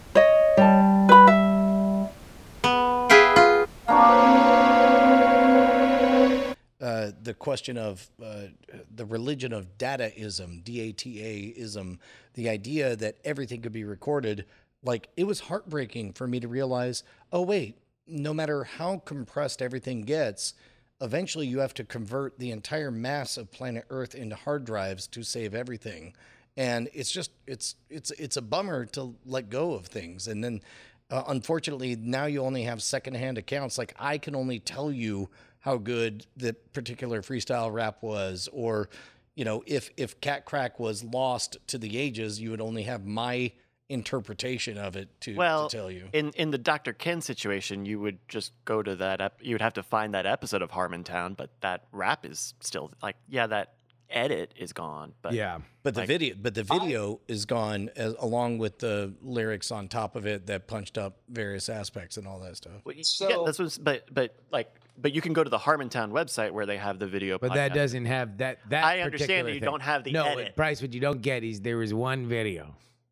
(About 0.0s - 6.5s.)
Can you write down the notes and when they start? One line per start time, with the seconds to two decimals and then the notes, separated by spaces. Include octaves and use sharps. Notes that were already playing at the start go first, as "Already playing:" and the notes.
0.15 C#5 D#5
0.57 G3 A5
1.09 B4 B5
1.27 E5
2.64 B3
3.10 G#4 B4 E5 F5 G5
3.36 F4
3.88 A#3 C4 D4 F#4 B4 C#5 F5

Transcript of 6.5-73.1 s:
Uh, the question of uh, the religion of dataism, D-A-T-A-ism, the idea that everything could be recorded. Like it was heartbreaking for me to realize, oh wait, no matter how compressed everything gets, eventually you have to convert the entire mass of planet Earth into hard drives to save everything and it's just it's it's it's a bummer to let go of things and then uh, unfortunately now you only have secondhand accounts like i can only tell you how good the particular freestyle rap was or you know if if cat crack was lost to the ages you would only have my interpretation of it to, well, to tell you in in the Dr. Ken situation, you would just go to that. Ep- you would have to find that episode of Harmontown, but that rap is still like, yeah, that edit is gone. But yeah. but the like- video but the video is gone as, along with the lyrics on top of it that punched up various aspects and all that stuff Well, So- yeah, that's what's, but but like, but you can go to the Harmontown website where they have the video. But that doesn't have that. That I understand that you thing. don't have the no, edit. Bryce. What you don't get is there was one video.